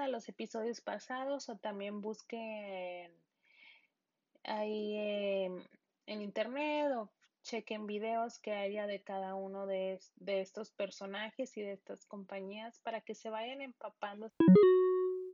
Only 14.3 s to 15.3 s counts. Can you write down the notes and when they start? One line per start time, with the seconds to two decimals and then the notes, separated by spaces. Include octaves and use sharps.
14.40 E4
14.48 F#3
14.55 G#4
14.63 F#4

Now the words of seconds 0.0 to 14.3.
a los episodios pasados o también busquen ahí en internet o chequen videos que haya de cada uno de, de, estos personajes y de estas compañías para que se vayan empapando,